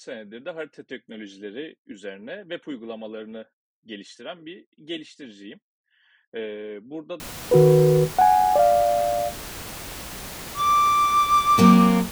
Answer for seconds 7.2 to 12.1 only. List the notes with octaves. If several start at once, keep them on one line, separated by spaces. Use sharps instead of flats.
D#3 F#4 A#4 B4
F#5 G#5
D5 F5
D6
F#3 A#3 C4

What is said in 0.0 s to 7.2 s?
senedir de harita teknolojileri üzerine web uygulamalarını geliştiren bir geliştiriciyim. E, burada